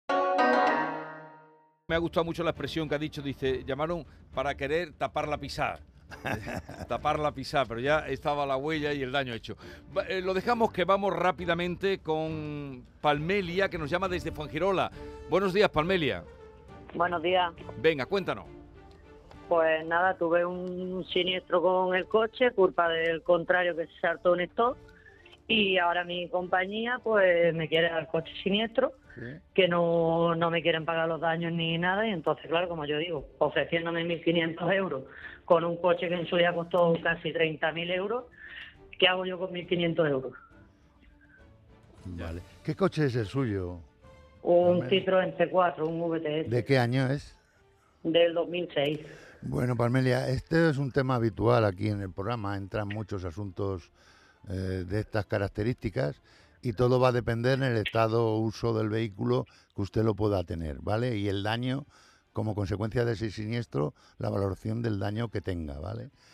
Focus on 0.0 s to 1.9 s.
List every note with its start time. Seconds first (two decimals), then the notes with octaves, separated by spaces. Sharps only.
0.09 C#4 F#4
0.38 B3 D#4
0.53 G#3 C#4
0.67 D#3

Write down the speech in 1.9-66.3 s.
Me ha gustado mucho la expresión que ha dicho. Dice, llamaron para querer tapar la pisar. tapar la pisar, pero ya estaba la huella y el daño hecho. Eh, lo dejamos que vamos rápidamente con Palmelia, que nos llama desde Fuengirola. Buenos días, Palmelia. Buenos días. Venga, cuéntanos. Pues nada, tuve un siniestro con el coche, culpa del contrario que se saltó un stop. Y ahora mi compañía, pues me quiere dar coche siniestro, que no, no me quieren pagar los daños ni nada. Y entonces, claro, como yo digo, ofreciéndome 1.500 euros con un coche que en su día costó casi 30.000 euros, ¿qué hago yo con 1.500 euros? Vale. ¿Qué coche es el suyo? Un Amén. Citroën C4, un VTS ¿De qué año es? del 2006. Bueno, Palmelia, este es un tema habitual aquí en el programa. Entran muchos asuntos eh, de estas características y todo va a depender en el estado uso del vehículo que usted lo pueda tener, ¿vale? Y el daño, como consecuencia de ese siniestro, la valoración del daño que tenga, ¿vale?